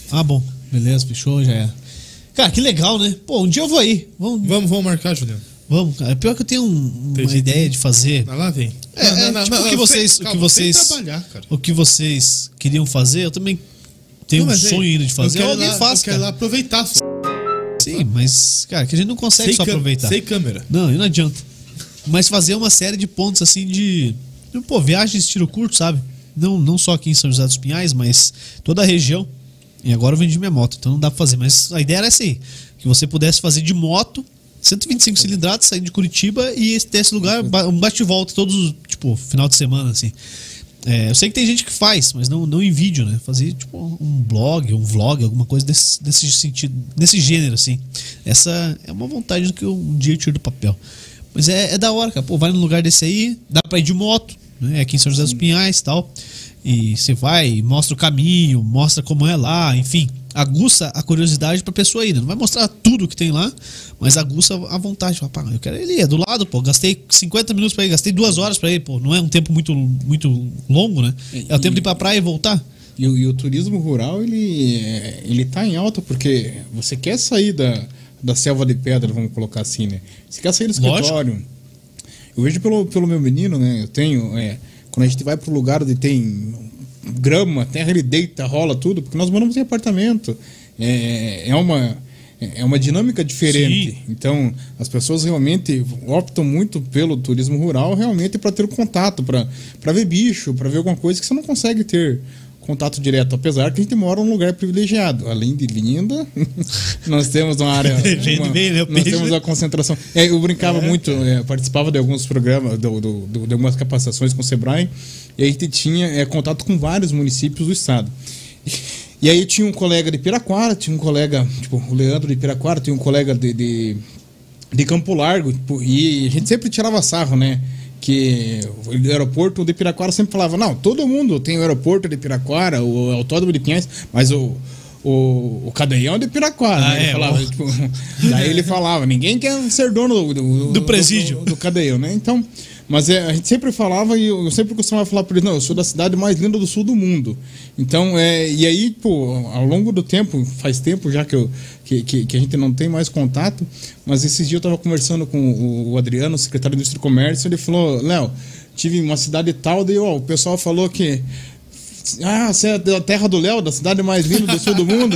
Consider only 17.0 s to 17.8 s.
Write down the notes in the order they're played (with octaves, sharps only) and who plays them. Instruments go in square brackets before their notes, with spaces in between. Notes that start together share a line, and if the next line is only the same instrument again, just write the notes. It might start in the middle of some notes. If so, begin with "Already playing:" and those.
Already playing: [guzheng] F#2 C#3 F#3 B3 C#4
[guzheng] F2 C3 F3 G#3 [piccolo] D#6
[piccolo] E6